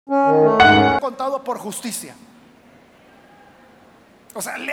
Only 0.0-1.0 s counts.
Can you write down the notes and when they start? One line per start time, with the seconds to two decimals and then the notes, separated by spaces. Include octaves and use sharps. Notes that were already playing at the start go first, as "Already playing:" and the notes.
0.09 C#4
0.26 D#3
0.42 A3
0.60 G#2 F#5
0.76 C#4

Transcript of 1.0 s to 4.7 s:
contado por justicia. O sea, le